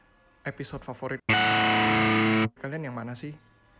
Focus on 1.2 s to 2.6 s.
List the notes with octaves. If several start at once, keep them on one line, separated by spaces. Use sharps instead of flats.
A2 F#5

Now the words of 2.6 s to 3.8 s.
kalian yang mana sih?